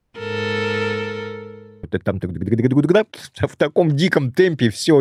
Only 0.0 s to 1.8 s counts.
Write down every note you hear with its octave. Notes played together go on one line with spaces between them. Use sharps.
G#2 A4 A#4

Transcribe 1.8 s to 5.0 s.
В таком диком темпе все.